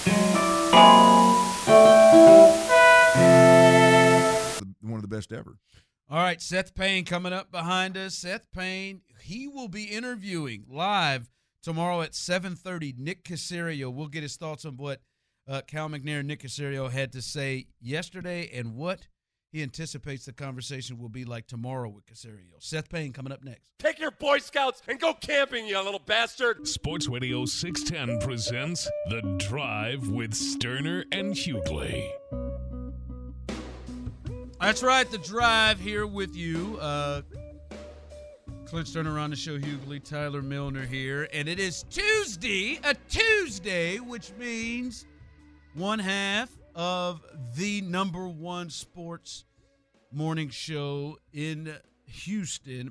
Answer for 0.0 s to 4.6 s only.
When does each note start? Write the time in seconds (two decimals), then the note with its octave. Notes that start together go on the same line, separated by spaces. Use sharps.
0.07 F#3 G#3
0.34 E4 D5
0.73 C3 F#3 G#3 A#3 G#4 B5
1.67 A3 D5 G5
1.85 G5
2.12 E4
2.27 G3
2.70 B4 E5
3.15 C3 F3 A4 E5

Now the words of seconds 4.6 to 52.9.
the one of the best ever. All right, Seth Payne coming up behind us. Seth Payne, he will be interviewing live tomorrow at 7:30. Nick Caserio. We'll get his thoughts on what uh, Cal McNair and Nick Caserio had to say yesterday and what he anticipates the conversation will be like tomorrow with Caserio. Seth Payne coming up next. Take your Boy Scouts and go camping, you little bastard. Sports Radio 610 presents The Drive with Stoerner and Hughley. That's right, the drive here with you. Uh, Clint Stoerner on the show, Hughley, Tyler Milner here, and it is Tuesday, a Tuesday, which means one half of the number one sports morning show in Houston.